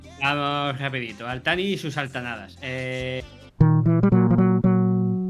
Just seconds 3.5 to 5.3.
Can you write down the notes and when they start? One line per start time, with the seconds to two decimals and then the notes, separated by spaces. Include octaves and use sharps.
3.60 A#2 D#3
3.86 E3
4.03 G3
4.12 A#2 F#3
4.30 F3
4.38 F#3
4.64 A#2 F#3